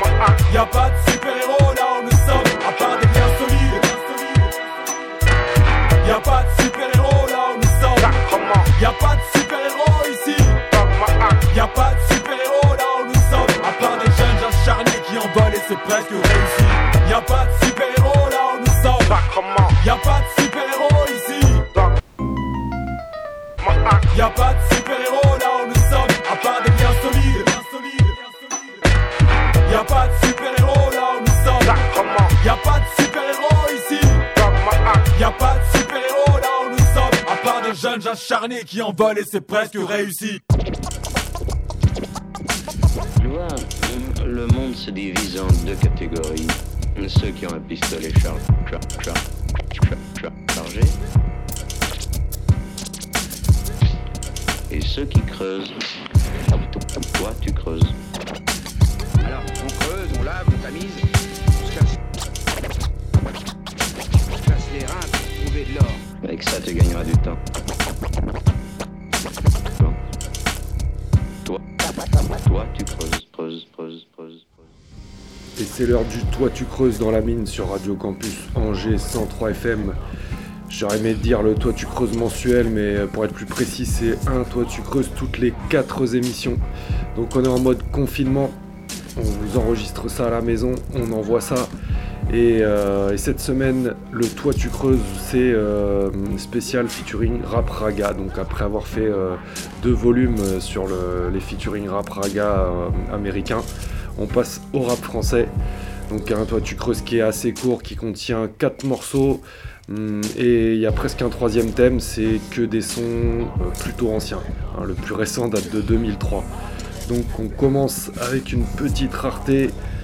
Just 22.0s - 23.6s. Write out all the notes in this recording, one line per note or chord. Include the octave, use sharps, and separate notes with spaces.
C2 B2 G#3 C4 E4 C6
B5
A#5
F5
F5
E5
D#5
D5